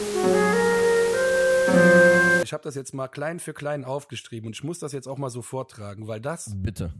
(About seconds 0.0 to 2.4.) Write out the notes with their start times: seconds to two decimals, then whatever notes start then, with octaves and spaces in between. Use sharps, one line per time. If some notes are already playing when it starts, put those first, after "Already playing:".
Already playing: G#3
0.14 F#4
0.23 F#3
0.34 G#4
0.53 A#4
1.14 C5
1.68 F#3
1.73 F3 C5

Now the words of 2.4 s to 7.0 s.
Ich habe das jetzt mal klein für klein aufgeschrieben und ich muss das jetzt auch mal so vortragen, weil das Bitte.